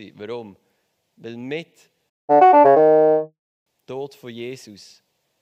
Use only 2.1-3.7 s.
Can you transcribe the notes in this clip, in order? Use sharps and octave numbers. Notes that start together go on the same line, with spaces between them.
D3
F#4
D4
C#3
D#3